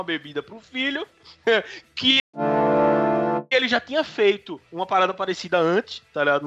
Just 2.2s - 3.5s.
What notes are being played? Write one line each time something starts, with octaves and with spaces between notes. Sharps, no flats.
D3 E3 A3 D4 F4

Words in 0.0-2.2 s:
bebida pro filho, que